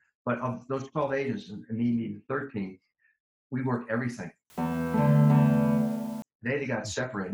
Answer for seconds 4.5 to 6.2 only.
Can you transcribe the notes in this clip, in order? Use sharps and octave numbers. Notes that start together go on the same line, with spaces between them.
E2
D3 A3
E2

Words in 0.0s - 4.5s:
But of those 12 agents, and me, 13, we worked everything.